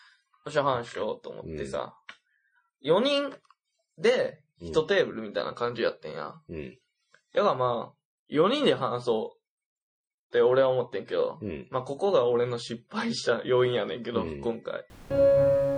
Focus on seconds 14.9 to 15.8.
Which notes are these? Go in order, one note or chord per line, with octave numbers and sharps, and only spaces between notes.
C#3 C#4 C#5
C#3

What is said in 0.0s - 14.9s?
っしゃ話しようと思ってさ。4人 でうん1テーブルみたいな感じやってんや。うん。だからまあ、4人で話そう って俺は思ってんけど、うん。まあここが俺の失敗した要因やねんけど、うん今回。